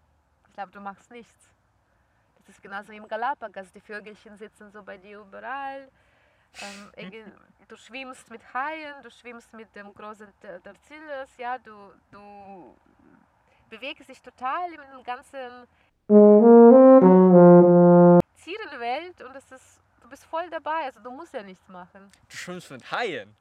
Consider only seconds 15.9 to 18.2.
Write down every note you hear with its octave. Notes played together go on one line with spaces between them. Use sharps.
G#3
A#3
C4
F#3
F3
F3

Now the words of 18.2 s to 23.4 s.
Tierenwelt und es ist, du bist voll dabei, also du musst ja nichts machen. Du schwimmst mit Haien?